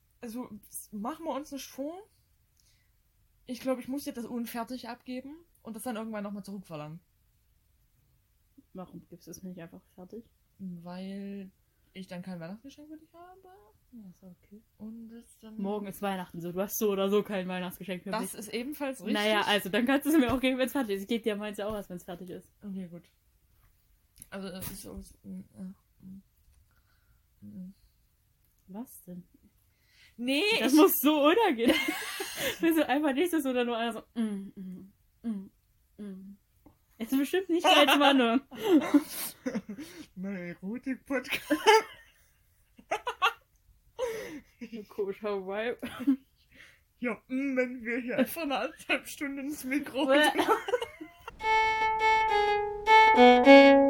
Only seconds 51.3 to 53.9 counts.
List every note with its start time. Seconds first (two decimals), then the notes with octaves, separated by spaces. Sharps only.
51.42 A4
52.01 A4
52.29 G#4
52.87 A4
53.16 B3
53.45 C#4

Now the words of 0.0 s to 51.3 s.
Also machen wir uns nicht vor. Ich glaube, ich muss dir das unfertig abgeben und das dann irgendwann nochmal zurückverlangen. Warum gibst du es mir nicht einfach fertig? Weil ich dann kein Weihnachtsgeschenk für dich habe. Ja, ist okay. Und es dann. Morgen ist Weihnachten so. Du hast so oder so kein Weihnachtsgeschenk für Das mich. ist ebenfalls richtig. Naja, also dann kannst du es mir auch geben, wenn es fertig ist. Ich gebe dir meins ja auch erst, wenn es fertig ist. Okay, gut. Also, es ist so. mm, mm, mm. Was denn? Nee, Das ich, muss so untergehen. Wenn so einfach nicht so oder nur einer so. Mm, mm, mm, mm. Ist bestimmt nicht als Mann. mein Erotik-Podcast. Koscher Vibe. Ja, mm, wenn wir hier einfach eine anderthalb Stunden ins Mikro.